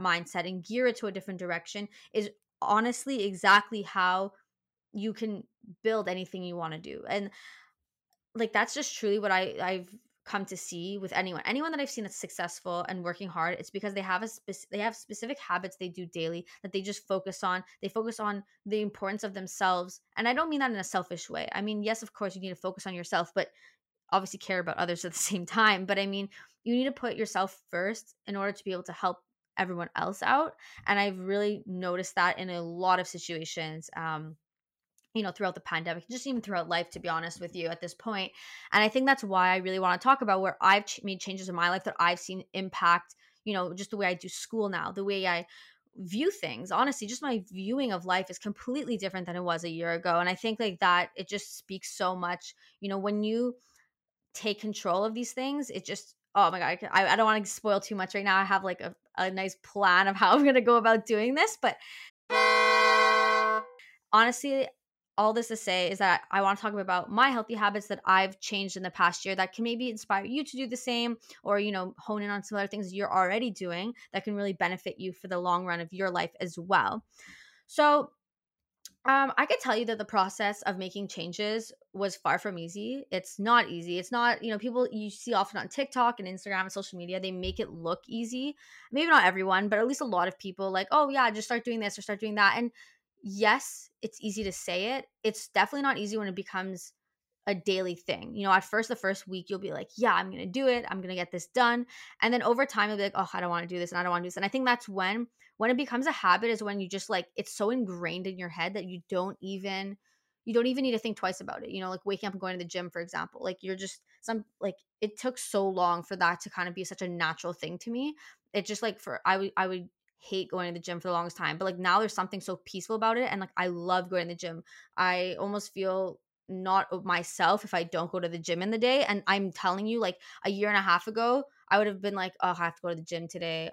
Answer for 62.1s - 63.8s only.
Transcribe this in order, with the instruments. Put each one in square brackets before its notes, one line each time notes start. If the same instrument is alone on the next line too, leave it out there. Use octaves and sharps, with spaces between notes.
[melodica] A3 [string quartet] B4 G5 C6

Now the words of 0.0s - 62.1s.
mindset and gear it to a different direction is honestly exactly how you can build anything you want to do. And like that's just truly what I I've come to see with anyone. Anyone that i've seen that's successful and working hard it's because they have a spec- they have specific habits they do daily that they just focus on. They focus on the importance of themselves. And i don't mean that in a selfish way. I mean yes of course you need to focus on yourself but obviously care about others at the same time but i mean you need to put yourself first in order to be able to help everyone else out and i've really noticed that in a lot of situations um you know throughout the pandemic just even throughout life to be honest with you at this point and i think that's why i really want to talk about where i've ch- made changes in my life that i've seen impact you know just the way i do school now the way i view things. Honestly just my viewing of life is completely different than it was a year ago and i think like that it just speaks so much you know when you take control of these things, it just oh my god, I, I don't want to spoil too much right now. I have like a, a nice plan of how I'm gonna go about doing this, but